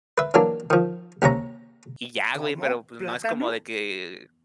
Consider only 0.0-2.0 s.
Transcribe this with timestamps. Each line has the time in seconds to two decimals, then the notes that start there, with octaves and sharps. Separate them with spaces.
0.18 B4 E5
0.34 E3 F#3 A#3 D4
0.70 D#3 F3
1.22 D#2 C3 C#4 A#5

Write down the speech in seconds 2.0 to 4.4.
y ya, güey, pero pues no es como de que